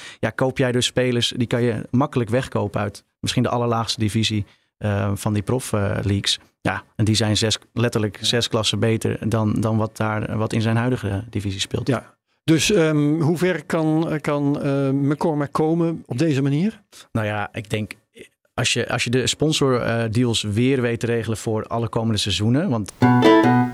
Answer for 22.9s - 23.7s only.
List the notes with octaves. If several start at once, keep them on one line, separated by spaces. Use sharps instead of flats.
B2
A3 E4 A4
B2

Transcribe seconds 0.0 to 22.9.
Ja, koop jij dus spelers, die kan je makkelijk wegkopen uit misschien de allerlaagste divisie eh, van die prof-leagues. ja, en die zijn zes, letterlijk zes klassen beter dan, dan wat, daar, wat in zijn huidige divisie speelt. Ja. Dus ehm, hoe ver kan, kan eh, McCormack komen op deze manier? Nou ja, ik denk als je, als je de sponsordeals weer weet te regelen voor alle komende seizoenen, want,